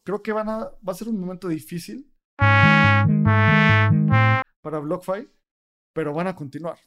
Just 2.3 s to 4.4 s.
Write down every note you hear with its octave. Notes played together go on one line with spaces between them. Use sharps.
G#2 C#4
D#3 G#3
G#2
D#3 G#3
G#2 A3
D#3 G#3
G#2
D#3 G#3
A2 C4